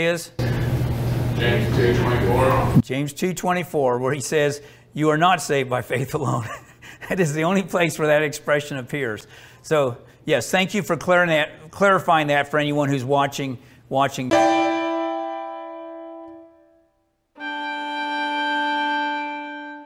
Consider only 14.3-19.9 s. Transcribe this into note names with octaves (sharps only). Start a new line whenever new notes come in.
E4 D5 G5
D4 G5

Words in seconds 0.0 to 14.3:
is? James 2.24. James 2:24 where he says, "You are not saved by faith alone." that is the only place where that expression appears. So, yes, thank you for clarifying that, clarifying that for anyone who's watching watching